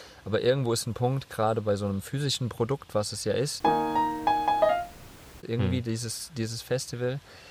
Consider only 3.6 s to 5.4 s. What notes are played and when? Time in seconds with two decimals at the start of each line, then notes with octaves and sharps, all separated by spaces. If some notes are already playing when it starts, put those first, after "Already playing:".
3.64 D#3 A#3 D#4 G#5
3.95 A#5
4.27 G#5
4.48 G#5
4.62 D#5
4.69 F5